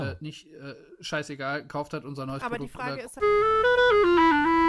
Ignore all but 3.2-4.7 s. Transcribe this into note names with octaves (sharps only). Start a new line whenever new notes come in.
G#4
A4
B4
B4
G#4
F4
E4
D4
E4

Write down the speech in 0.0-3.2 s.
äh, nicht äh, scheißegal, kauft halt unser neues Aber die Produkt Frage oder ist guckt